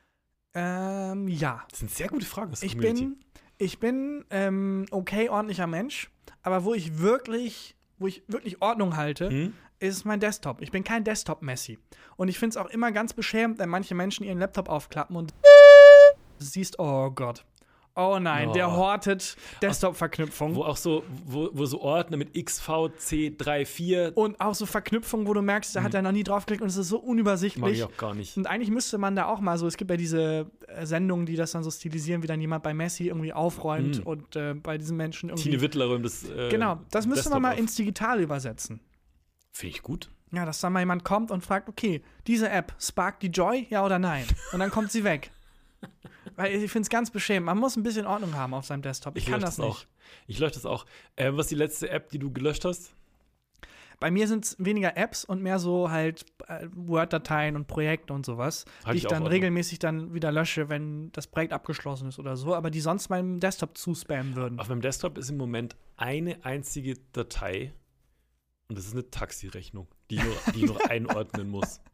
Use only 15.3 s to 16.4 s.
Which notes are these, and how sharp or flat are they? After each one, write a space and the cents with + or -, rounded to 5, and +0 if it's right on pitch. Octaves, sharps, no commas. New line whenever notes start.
D5 -35